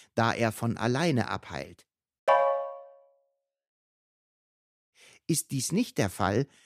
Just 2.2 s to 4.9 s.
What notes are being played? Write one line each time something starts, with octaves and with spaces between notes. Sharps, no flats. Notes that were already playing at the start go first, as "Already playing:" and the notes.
C#5 D#5 F5 G#5 B5 C#6